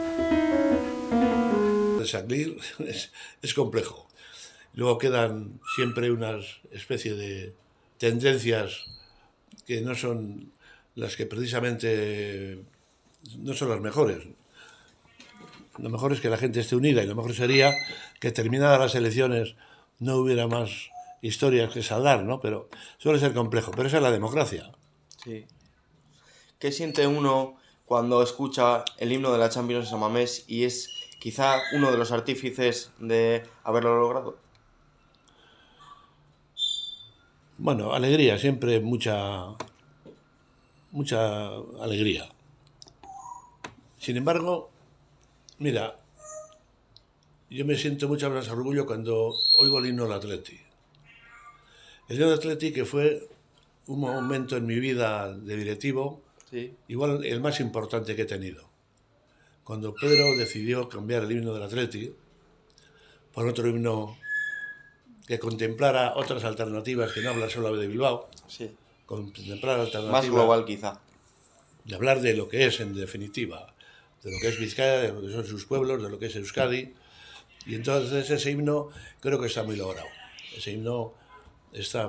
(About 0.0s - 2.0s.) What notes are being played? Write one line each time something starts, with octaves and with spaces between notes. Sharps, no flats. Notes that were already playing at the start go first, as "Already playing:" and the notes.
Already playing: E4
E4
D#4
C#4
B3
A#3
B3
A#3
G#3